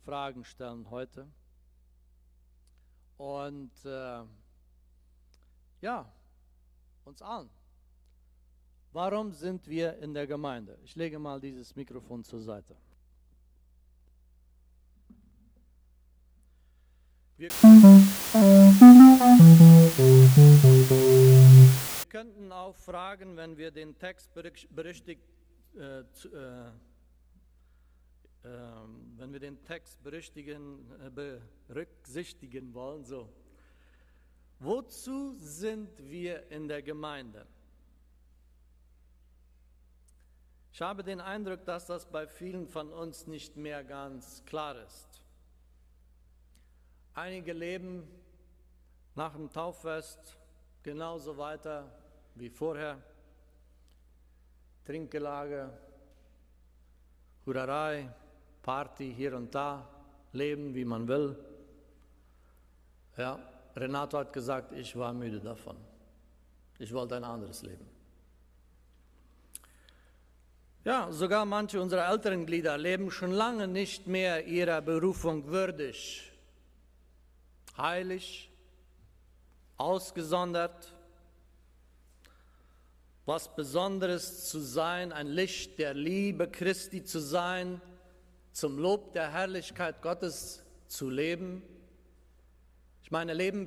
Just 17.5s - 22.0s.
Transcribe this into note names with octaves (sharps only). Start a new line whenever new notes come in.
A3
G3
A3
G3
B3
B3
C4
B3
E3
E3
C3
D3
C3
C3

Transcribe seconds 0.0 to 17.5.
Fragen stellen heute. Und äh, ja, uns allen. Warum sind wir in der Gemeinde? Ich lege mal dieses Mikrofon zur Seite. Wir